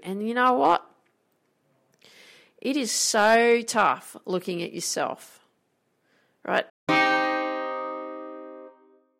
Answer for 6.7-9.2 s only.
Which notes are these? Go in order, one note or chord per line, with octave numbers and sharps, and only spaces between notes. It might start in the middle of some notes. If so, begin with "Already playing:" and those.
C4 D#4 G4